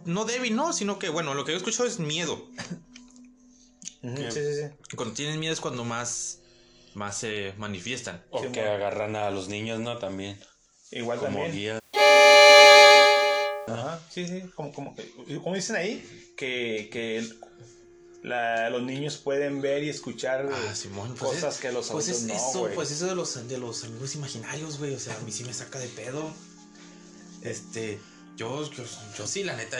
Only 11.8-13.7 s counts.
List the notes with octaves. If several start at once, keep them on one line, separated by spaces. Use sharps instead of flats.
G#4 D5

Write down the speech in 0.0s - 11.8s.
no débil, no, sino que, bueno, lo que yo he escuchado es miedo. Sí, sí, sí. Cuando tienen miedo es cuando más, más se manifiestan. O Sí, que agarran a los niños, ¿no? También. Igual Como también. guía,